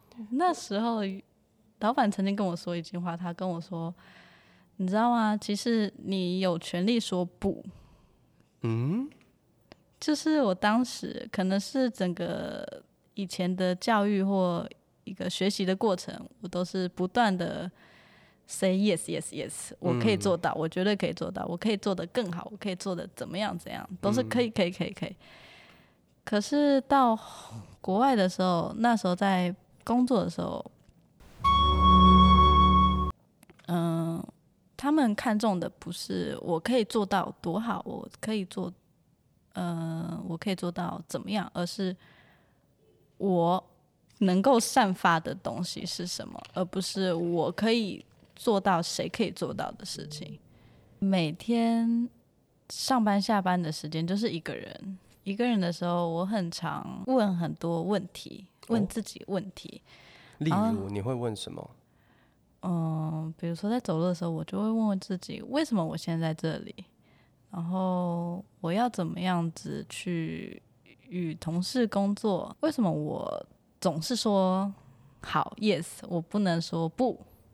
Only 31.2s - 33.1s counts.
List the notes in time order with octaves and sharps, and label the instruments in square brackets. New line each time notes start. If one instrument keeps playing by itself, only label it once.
[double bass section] D2 G2 F#3 [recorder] C#6